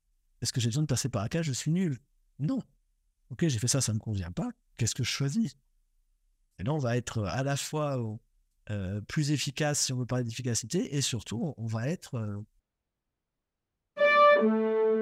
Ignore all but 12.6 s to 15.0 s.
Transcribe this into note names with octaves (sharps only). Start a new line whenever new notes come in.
D5
A3